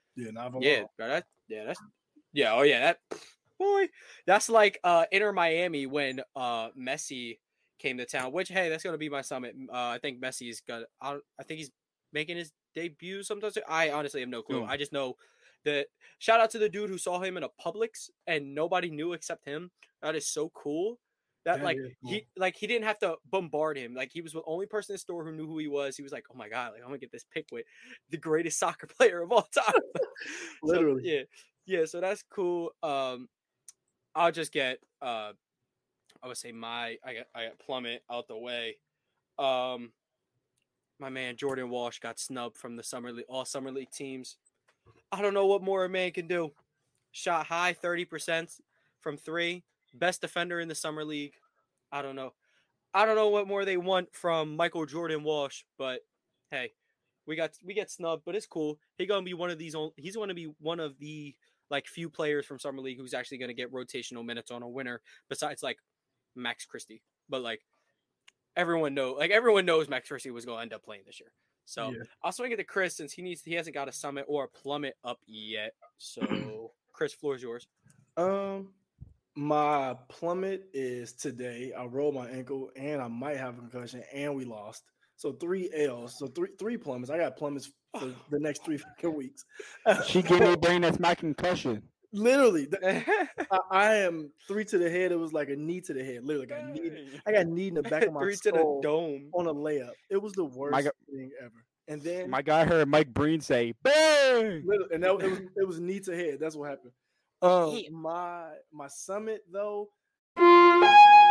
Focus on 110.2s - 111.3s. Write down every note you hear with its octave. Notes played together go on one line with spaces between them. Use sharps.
F4
G#5